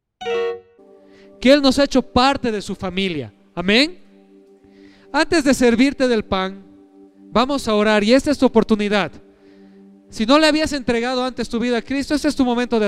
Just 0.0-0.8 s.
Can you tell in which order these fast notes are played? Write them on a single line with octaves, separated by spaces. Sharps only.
F#5 A#4 E5 F#4